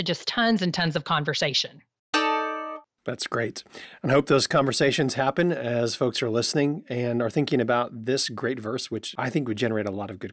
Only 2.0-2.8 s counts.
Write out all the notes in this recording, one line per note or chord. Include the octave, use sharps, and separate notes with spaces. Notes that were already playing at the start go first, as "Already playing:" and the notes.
D#4 A4 D5